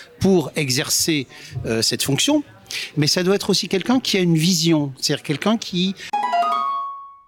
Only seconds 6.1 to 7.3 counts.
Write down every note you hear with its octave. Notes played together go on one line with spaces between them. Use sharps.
G#5
B5
F5
D#6
C#6